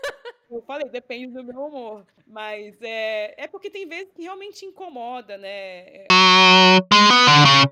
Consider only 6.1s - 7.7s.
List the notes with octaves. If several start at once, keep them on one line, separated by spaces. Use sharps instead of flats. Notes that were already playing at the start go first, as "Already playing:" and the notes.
Already playing: F#3
G#3
B3
D3
C#3